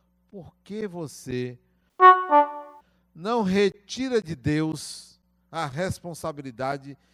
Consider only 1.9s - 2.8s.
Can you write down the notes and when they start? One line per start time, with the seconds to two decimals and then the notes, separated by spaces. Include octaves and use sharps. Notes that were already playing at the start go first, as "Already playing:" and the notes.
2.01 F#4
2.31 D4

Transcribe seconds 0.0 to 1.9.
Por que você